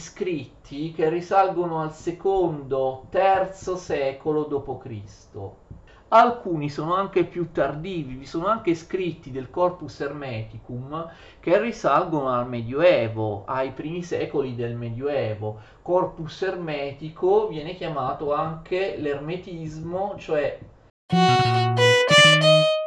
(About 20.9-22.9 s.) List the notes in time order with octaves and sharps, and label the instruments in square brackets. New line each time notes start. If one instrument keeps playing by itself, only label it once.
[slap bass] F3 [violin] F#4
[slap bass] B2
B2
A#2
[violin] B4
[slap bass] D#3 [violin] D5
[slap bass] D3
D#3
[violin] D#5